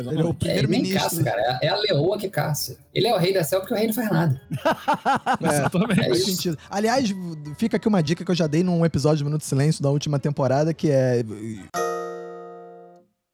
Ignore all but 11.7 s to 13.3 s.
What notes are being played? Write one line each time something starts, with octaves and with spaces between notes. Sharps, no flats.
F3 A#4 D#5 D#6 E6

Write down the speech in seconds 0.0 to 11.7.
Ele é o Exatamente. É, ele nem primeiro-ministro. caça, cara. É a leoa que caça. Ele é o rei da selva porque o rei não faz nada. É, Exatamente. É faz sentido. Aliás, fica aqui uma dica que eu já dei num episódio de Minuto de Silêncio da última temporada, que é.